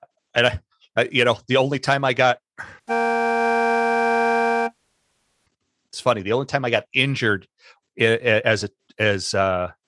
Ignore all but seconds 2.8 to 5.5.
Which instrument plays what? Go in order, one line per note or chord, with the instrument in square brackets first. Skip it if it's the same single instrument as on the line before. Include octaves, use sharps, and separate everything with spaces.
[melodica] A#3 G5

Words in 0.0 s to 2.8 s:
and I, I you know the only time I got